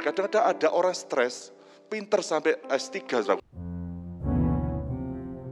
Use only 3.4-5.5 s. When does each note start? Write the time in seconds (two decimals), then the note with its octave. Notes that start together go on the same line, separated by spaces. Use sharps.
3.53 F2
4.21 F#1 D2 B2 E3 B3 C#4
4.88 C3 F3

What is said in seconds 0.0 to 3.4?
Kadang-kadang ada orang stres, pinter sampai S3, saudara.